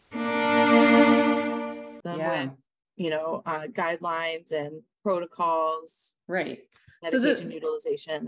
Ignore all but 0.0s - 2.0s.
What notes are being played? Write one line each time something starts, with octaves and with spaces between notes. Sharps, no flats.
A#3 D4